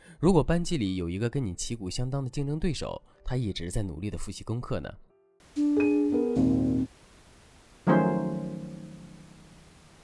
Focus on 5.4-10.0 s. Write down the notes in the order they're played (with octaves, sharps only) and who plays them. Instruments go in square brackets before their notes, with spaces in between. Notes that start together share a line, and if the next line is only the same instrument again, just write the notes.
[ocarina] D4
[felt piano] G#4 D#7
B3 G#4 A#4
[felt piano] G#1 D#2 A#2 [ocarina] C4
[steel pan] D#3 F3 F#3 A3 C#4 C5